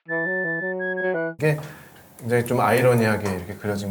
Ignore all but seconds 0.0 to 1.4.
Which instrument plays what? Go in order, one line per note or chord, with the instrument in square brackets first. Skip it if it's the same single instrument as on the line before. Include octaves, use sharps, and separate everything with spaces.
[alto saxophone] E3 [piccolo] A6
[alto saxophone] F#3
E3
F#3
[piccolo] G#6
G#6
[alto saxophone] F#3
[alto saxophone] E3 [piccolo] F#6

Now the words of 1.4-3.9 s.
게 굉장히 좀 아이러니하게 이렇게 그려진